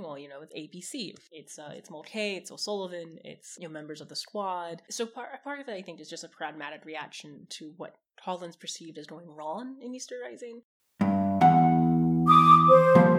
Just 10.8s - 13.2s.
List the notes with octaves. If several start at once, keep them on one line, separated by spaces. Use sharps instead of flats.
G2
E2 F#5
D6 D#6
C5
A#2 F3 G3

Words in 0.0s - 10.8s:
Well, you know, it's ABC. It's uh, it's Mulcahy, it's O'Sullivan, it's you know members of the squad. So part part of it, I think, is just a pragmatic reaction to what Collins perceived as going wrong in Easter Rising,